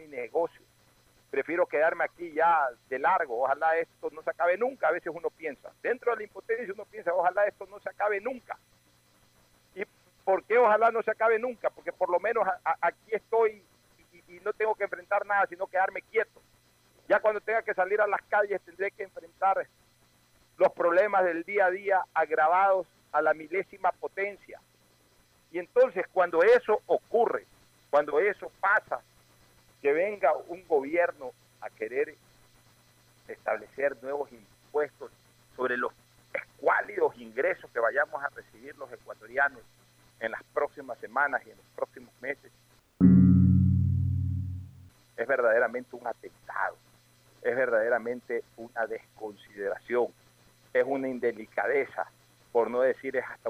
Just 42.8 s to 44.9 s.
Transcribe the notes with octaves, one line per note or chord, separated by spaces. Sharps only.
F#2 C3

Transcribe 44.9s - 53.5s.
es verdaderamente un atentado, es verdaderamente una desconsideración, es una indelicadeza, por no decir es hasta